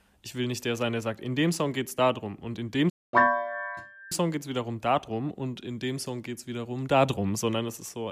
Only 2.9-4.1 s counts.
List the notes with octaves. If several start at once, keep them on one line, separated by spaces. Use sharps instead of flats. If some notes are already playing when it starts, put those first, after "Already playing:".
D5 F5 B5 C#6 G6 A6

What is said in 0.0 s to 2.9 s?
Ich will nicht der sein, der sagt, in dem Song geht's darum und in dem